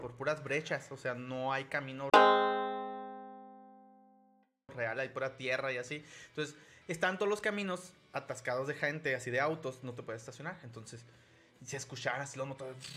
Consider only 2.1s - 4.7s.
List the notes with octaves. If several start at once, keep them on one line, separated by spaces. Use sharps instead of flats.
G#3 C4